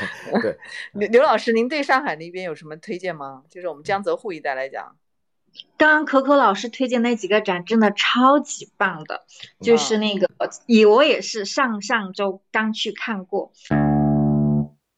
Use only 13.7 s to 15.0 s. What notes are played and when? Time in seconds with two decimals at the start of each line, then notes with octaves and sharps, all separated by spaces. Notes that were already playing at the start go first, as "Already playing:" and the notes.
13.71 D2